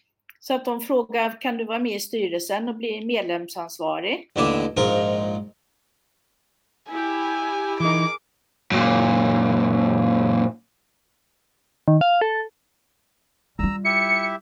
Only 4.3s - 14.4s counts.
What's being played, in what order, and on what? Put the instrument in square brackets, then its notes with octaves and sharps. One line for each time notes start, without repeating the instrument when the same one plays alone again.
[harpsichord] A1 D#2 D3 E4 D6
A#1 G#2 F4 A#4
[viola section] E4 G4 [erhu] G#5
[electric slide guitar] E3 D#4 [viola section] G#4 A#4 [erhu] D6
[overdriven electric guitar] F#2 A#2
[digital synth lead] D#3
F5
A4
[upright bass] G3 F4 [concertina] A#5 E6
[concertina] E4 G4 E5 [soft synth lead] C#7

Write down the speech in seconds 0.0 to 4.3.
Så att de frågade, kan du vara med i styrelsen och bli medlemsansvarig?